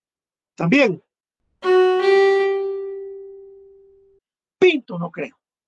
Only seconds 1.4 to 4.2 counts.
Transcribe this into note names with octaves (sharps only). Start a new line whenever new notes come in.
F#4
G4